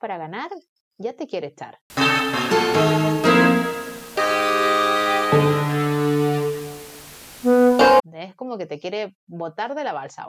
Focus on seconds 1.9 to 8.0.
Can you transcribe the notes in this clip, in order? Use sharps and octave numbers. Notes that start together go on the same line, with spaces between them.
C3 A4
A#2
F4 A4 F#5
D#3 G#3
F3 A#3 C4 D#4 E4
G#2 G4 D#5
D3 A4
B3
C#4 A#4 C5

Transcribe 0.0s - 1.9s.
para ganar, ya te quiere echar.